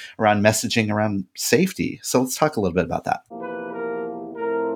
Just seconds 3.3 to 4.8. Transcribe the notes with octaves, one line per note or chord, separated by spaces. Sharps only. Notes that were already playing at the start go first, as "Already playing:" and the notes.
Already playing: E2 C3 F3 A#3
B4
A#4
A2 F3 A3 C4 A#4